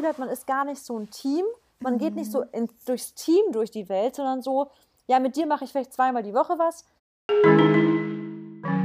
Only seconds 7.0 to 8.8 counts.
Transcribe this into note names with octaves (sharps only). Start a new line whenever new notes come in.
G#4
D#3 G#3 C#4 E4
D#4
E4
D#3 F#3 C#4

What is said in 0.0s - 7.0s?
hat, man ist gar nicht so ein Team, man geht nicht so in, durchs Team durch die Welt, sondern so, ja, mit dir mache ich vielleicht zweimal die Woche was,